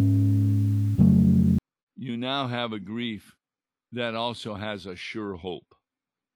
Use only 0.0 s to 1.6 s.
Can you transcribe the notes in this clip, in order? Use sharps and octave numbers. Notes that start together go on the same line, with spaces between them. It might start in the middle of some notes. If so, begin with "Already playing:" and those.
Already playing: G#2 G#3 C#4
F2 C#3 F#3 A3